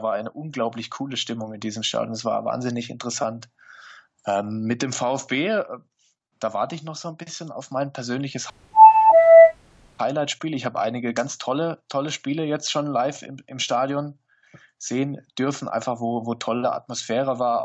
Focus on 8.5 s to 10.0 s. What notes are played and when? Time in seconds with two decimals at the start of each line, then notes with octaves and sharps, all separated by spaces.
8.74 A5
9.12 E5